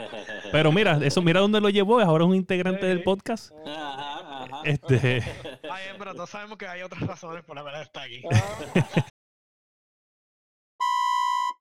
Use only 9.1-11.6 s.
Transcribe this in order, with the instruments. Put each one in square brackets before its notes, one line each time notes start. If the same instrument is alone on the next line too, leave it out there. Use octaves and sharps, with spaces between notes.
[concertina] B5 C6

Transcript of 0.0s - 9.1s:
Pero mira, eso, mira dónde lo llevó. Ahora es un integrante del podcast. Este. Ay, pero todos sabemos que hay otras razones por la verdad está aquí.